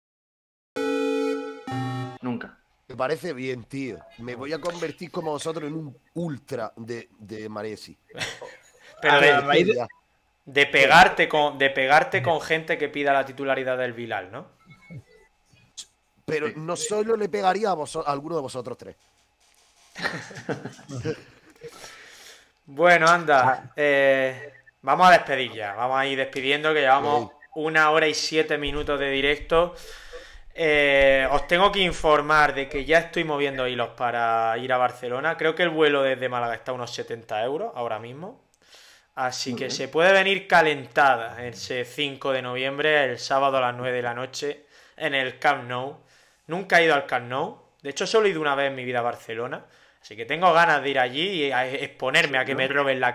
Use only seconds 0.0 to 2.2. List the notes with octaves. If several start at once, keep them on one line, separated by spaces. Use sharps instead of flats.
C#4 A4 B4
B2 C4